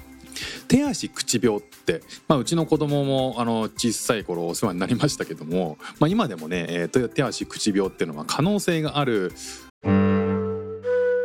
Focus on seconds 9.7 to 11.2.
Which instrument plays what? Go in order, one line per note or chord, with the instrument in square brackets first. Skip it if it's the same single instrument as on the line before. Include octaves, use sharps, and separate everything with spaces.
[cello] G2 [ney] A4
[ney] B4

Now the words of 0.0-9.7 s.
手足口病って、まあ、うちの子供もあの小さい頃お世話になりましたけども、まあ、今でもね、えーと手足口病っていうのは可能性がある